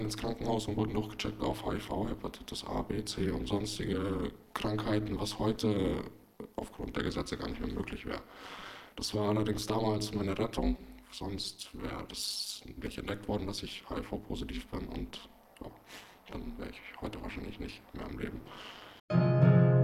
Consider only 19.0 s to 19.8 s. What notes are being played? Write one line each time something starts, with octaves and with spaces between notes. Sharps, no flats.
C3 F3 G#3 D#5
C3 F3 G#3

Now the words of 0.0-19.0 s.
ins Krankenhaus und wurden durchgecheckt auf HIV, Hepatitis A, B, C und sonstige Krankheiten, was heute aufgrund der Gesetze gar nicht mehr möglich wäre. Das war allerdings damals meine Rettung, Sonst wäre das nicht entdeckt worden, dass ich HIV-positiv bin und ja, dann wäre ich heute wahrscheinlich nicht mehr am Leben.